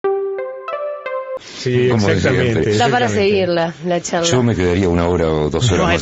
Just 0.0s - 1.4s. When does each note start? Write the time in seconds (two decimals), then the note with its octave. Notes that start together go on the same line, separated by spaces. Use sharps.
0.04 G4
0.38 C5
0.68 E5
0.73 D5
1.06 C5